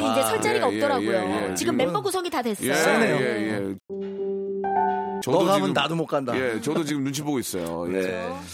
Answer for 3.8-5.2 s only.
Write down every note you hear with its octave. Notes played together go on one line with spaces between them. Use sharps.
G3
G3
G3
G5
G3 F#5 A5
G3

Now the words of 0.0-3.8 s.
이제 설 자리가 예, 예, 없더라고요. 예, 예. 지금 멤버 구성이 다 됐어요. 예. 예, 예.